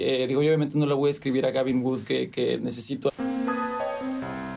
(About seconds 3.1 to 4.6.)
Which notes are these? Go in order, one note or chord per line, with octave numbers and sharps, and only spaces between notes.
A#3 C4
B4 A5 D#6 G#6
C#5 D#5 G5
C4
C2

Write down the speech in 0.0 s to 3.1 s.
Eh, digo, yo obviamente no le voy a escribir a Gavin Wood que, que necesito